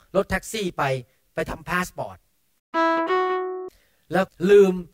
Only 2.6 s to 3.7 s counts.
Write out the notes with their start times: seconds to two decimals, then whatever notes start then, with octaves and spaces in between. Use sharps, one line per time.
2.74 E4
3.08 F#4